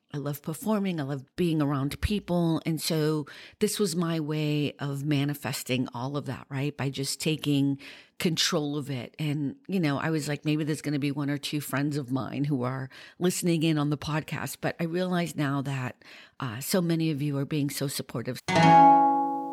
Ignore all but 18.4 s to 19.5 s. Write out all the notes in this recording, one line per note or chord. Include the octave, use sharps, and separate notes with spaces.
F#3
E3
C#4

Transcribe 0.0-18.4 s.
I love performing. I love being around people. And so this was my way of manifesting all of that, right? By just taking control of it. And, you know, I was like, maybe there's going to be one or two friends of mine who are listening in on the podcast. But I realize now that uh, so many of you are being so supportive.